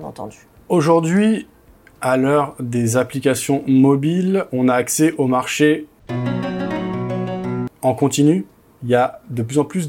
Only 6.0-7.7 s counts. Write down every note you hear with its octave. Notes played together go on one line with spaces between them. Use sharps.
B2 F4
F#3 C#4
F#3 C4
A2 C#4
D#4
F#3
B2
F#3
F#3
B2